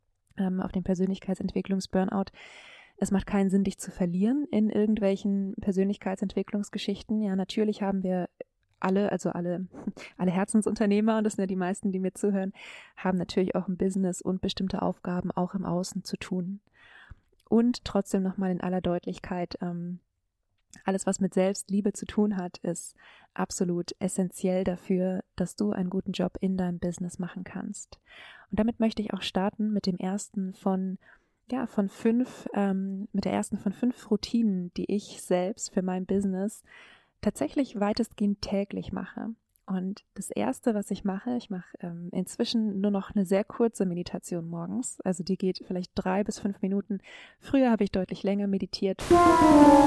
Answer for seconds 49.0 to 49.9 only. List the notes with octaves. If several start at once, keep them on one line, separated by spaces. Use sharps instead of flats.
F4
E4
D#4
D4
C#4